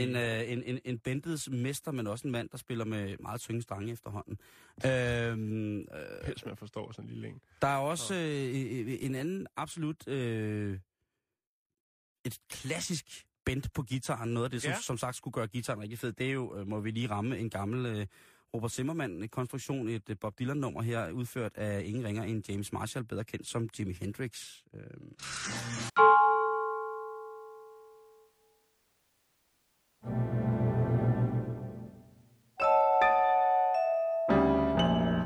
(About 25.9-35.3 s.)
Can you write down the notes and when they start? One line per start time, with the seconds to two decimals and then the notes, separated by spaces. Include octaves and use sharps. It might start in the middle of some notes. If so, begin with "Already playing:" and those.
25.96 A4 G#5 C6 C#6 F6
30.04 F1 A#1 F2 B2 G3 A3
32.60 C#5 D#5 F#5 A5 E6 E7
33.01 D#6 A6 D7
33.74 E5
34.28 D2 C#3 G3 C4 D4 D#4
34.75 F1 A#1 A#2 F#3 F#7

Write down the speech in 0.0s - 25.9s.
En, øh, en, en, en bendets mester, men også en mand, der spiller med meget tynge stange efterhånden. Øhm, øh, Helst man forstår sådan en lille en. Der er også øh, en anden absolut øh, et klassisk bend på gitaren. Noget af det, som, Ja. som sagt skulle gøre gitaren rigtig fed, det er jo, øh, må vi lige ramme, en gammel øh, Robert Zimmermann-konstruktion, et Bob Dylan-nummer her, udført af ingen ringer end James Marshall, bedre kendt som Jimi Hendrix. Øh.